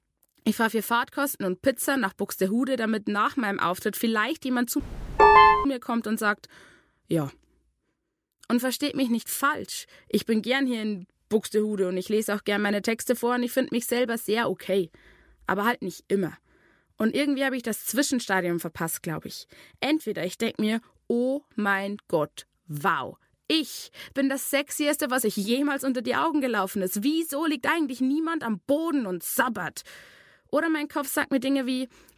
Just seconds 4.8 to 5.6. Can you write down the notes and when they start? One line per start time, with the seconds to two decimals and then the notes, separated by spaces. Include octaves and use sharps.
5.20 G#4 A5 A#5
5.36 C6